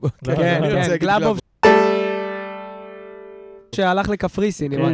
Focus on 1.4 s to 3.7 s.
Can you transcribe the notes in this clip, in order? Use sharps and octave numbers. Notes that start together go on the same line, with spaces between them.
G3 A3 A5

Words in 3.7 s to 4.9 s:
שהלך לקפריסין עם כן.